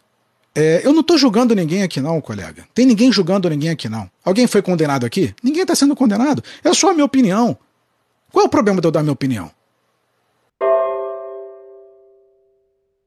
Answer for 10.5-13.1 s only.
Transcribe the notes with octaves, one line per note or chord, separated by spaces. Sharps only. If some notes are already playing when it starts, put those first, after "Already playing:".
G4 C5 C#5 E5 A5 D6